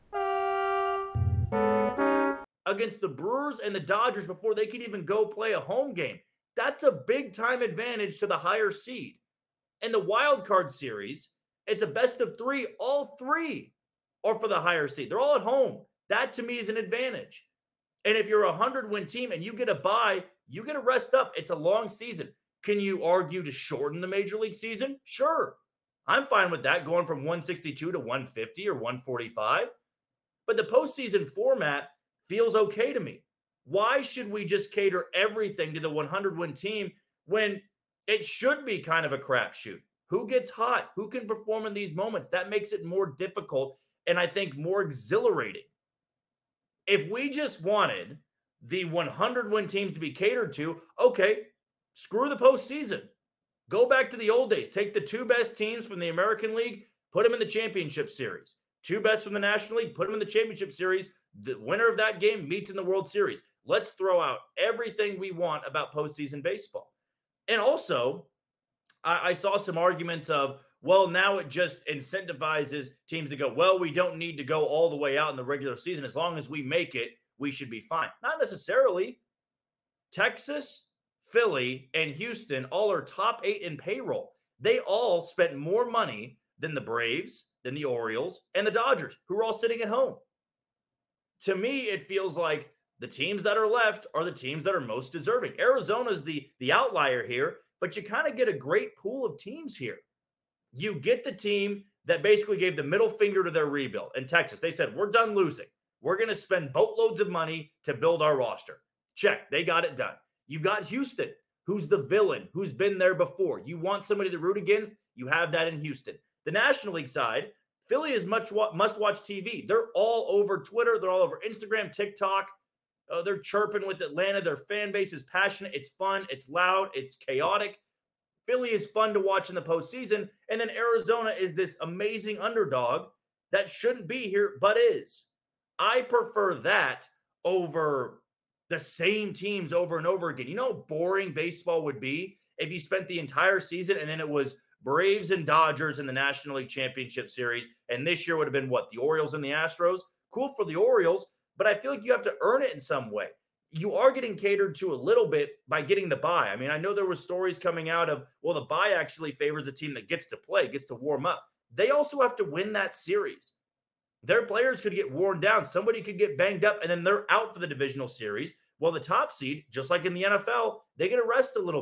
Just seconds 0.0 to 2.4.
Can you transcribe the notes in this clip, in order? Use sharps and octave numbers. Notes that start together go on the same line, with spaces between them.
G4 F5
F2 G#2 B2
G#3 B3 A4 C#5
C#4 D#4 G4